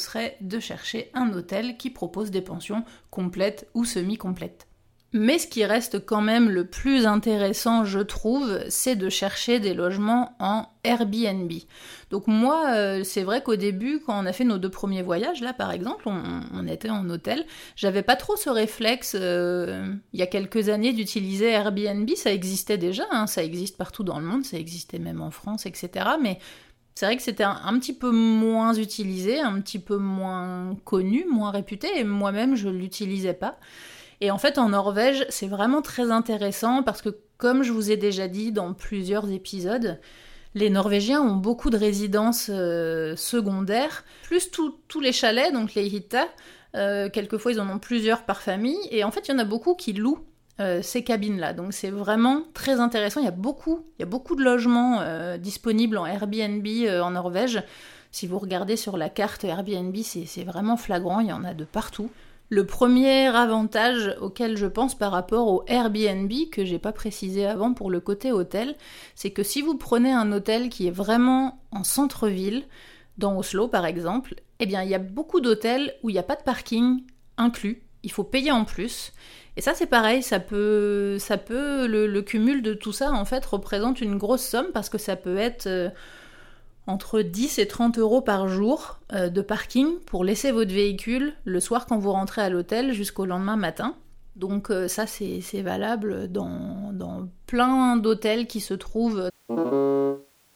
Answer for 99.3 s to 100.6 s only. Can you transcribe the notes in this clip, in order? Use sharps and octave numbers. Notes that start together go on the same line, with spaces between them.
A#2
E3
B2
C#3